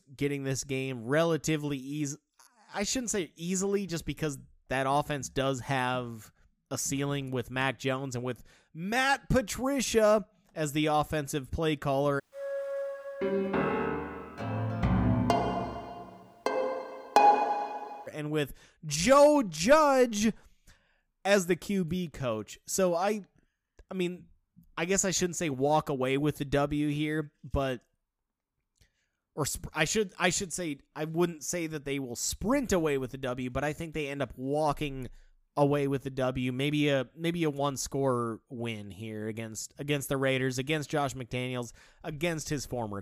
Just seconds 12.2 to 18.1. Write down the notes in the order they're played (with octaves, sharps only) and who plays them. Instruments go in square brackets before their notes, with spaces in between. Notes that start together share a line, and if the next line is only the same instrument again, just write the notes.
[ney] C#5
[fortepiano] G3
[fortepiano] A#1 D#2 [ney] A4
[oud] F2 A2 C4
F3
[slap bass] B1 [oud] F#2 A2 C3
[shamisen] F4
C5
G#5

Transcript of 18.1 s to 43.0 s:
and with Joe Judge as the QB coach. So I I mean, I guess I shouldn't say walk away with the W here, but or sp- I should I should say I wouldn't say that they will sprint away with the W, but I think they end up walking away with the W. Maybe a maybe a one score win here against against the Raiders, against Josh McDaniels, against his former